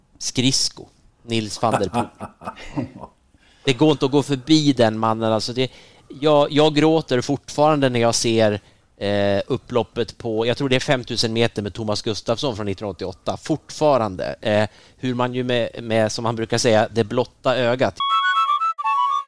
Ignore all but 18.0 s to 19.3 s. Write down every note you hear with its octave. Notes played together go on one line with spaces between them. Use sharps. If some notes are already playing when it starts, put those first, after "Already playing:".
Already playing: C#6
E6
F#6
E6
D6
E6
D6
A5 C#6
B5
D6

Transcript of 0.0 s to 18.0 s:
skridsko. Nils van der Poel. Det går inte att gå förbi den mannen. Alltså det, jag, jag gråter fortfarande när jag ser eh, upploppet på, jag tror det är 5000 meter med Thomas Gustafsson från 1988. Fortfarande. Eh, hur man ju med, med, som han brukar säga, det blotta ögat.